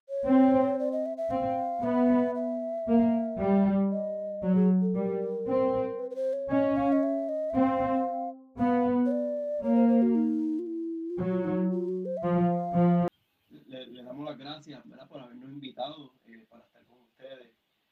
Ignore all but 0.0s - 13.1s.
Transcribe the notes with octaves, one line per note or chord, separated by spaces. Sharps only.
C#5
C4
D5
D#5
E5
E5
C4 F5
B3 E5
E5
A#3
G3
D#5
F#3 D5
G#4
A4
G3 A#4
C4
B4
B4
C5
C#5
C#4 D#5
F5
D#5
E5
D#5
E5
C4 F5
B3 F5
C#5
D5
A#3 C#5
C5
C5
F#4
D#4
F4
E4
F4
F#3 F#4
F4
D#4
E4
F4
F#4
C5
E5
F3 F5
F3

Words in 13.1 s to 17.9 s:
le, damos las gracias por habernos invitado eh, para estar con ustedes,